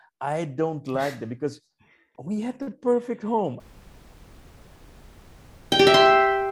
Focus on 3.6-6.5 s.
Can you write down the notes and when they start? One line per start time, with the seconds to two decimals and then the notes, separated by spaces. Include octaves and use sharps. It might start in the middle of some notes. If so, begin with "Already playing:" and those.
5.72 G5
5.79 G4
5.87 E5
5.94 C6